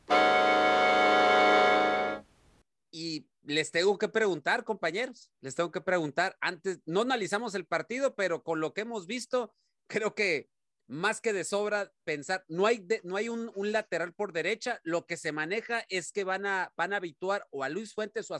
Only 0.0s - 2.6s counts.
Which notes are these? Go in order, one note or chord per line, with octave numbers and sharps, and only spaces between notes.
D#2 G#2 G#3 C#4 A4 F#5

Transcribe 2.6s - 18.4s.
y les tengo que preguntar, compañeros, les tengo que preguntar, antes, no analizamos el partido, pero con lo que hemos visto, creo que más que de sobra pensar, no hay, no hay un, lateral por derecha, lo que se maneja es que van a, van a habituar o a Luis Fuentes o a